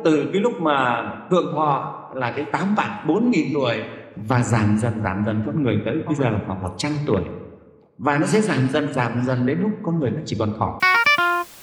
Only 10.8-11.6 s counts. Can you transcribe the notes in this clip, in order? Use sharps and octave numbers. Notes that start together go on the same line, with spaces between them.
F#4
A#4
D5
F4